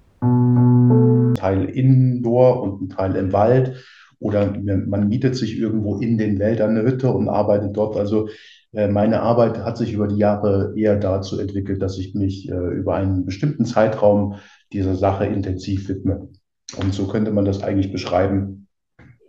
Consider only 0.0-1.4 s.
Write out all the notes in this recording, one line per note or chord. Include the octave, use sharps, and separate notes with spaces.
B2
B2
A3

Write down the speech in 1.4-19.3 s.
Teil indoor und einem Teil im Wald oder man mietet sich irgendwo in den Wäldern eine Hütte und arbeitet dort. Also äh, meine Arbeit hat sich über die Jahre eher dazu entwickelt, dass ich mich äh, über einen bestimmten Zeitraum dieser Sache intensiv widme. Und so könnte man das eigentlich beschreiben.